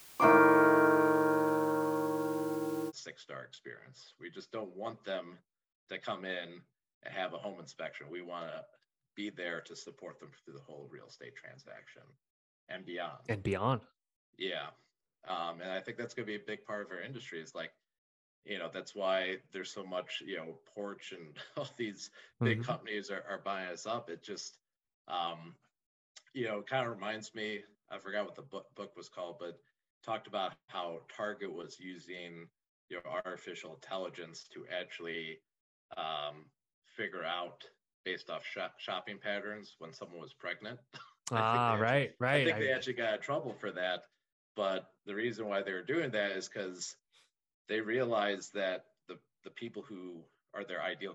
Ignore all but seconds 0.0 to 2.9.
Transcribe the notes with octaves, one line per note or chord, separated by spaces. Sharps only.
A2 D#3 F5 D6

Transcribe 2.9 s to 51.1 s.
six star experience. We just don't want them to come in and have a home inspection. We want to be there to support them through the whole real estate transaction and beyond. And beyond. Yeah. Um, and i think that's going to be a big part of our industry is like you know that's why there's so much you know porch and all these big mm-hmm. companies are, are buying us up. It just um you know kind of reminds me i forgot what the book, book was called but talked about how target was using you know artificial intelligence to actually um figure out based off shopping patterns when someone was pregnant. Ah actually, right right. i think they actually got in trouble for that but the reason why they were doing that is because they realize that the, the people who are their ideal